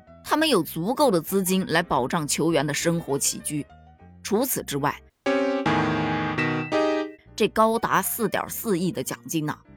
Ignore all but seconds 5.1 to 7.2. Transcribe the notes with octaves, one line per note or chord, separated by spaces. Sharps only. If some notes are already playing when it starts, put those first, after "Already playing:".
C4 C#4 G4 C#5
E2 A2 D#3 G#5
B2 D#3 A#6 B6 E7
D#4 G4 G#4 D#5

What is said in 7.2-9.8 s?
这高达四点四亿的奖金呢？